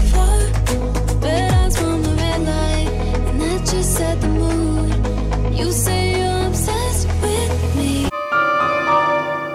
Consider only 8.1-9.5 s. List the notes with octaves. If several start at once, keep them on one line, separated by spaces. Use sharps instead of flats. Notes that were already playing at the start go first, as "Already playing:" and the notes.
Already playing: D5 C6 D#6
D6 F6
C6 D#6
A#5 D6